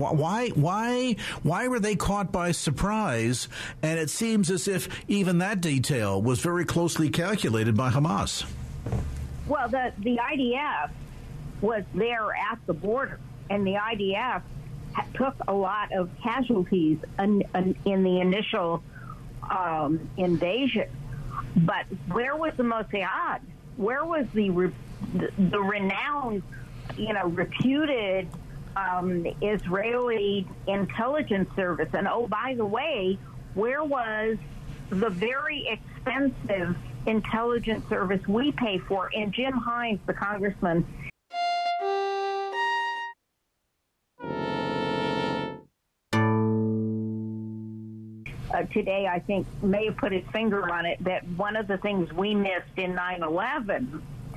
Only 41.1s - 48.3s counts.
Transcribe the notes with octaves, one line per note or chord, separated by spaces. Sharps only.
F5
G4
A#5
F#1 D2 E3 C4 A4 A#4
A2 D5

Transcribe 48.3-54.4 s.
uh, today, I think, may have put his finger on it that one of the things we missed in 9 11